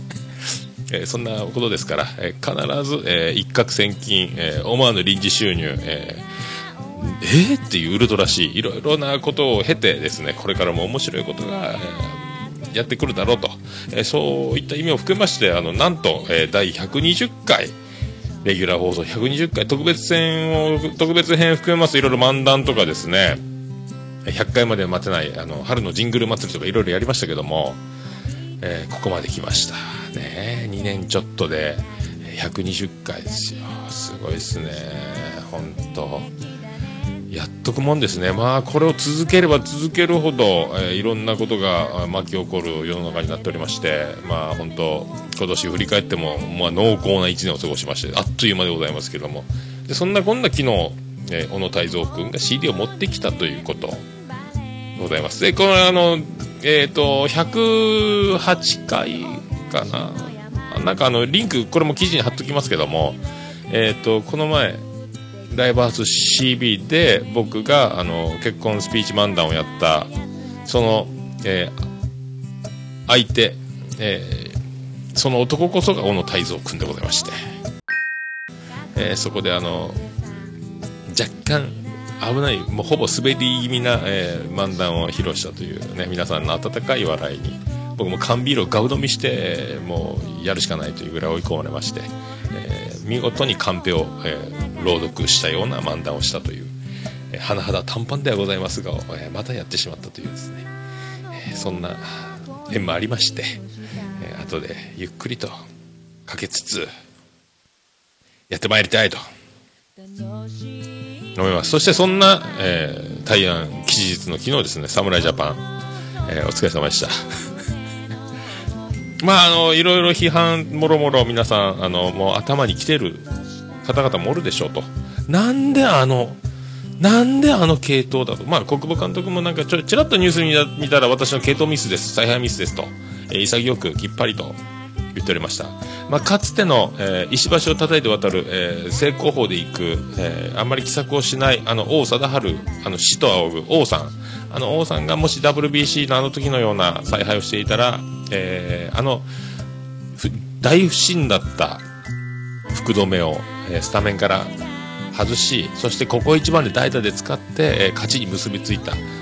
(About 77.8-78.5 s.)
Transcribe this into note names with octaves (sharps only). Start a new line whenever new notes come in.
G6 A#6 D#7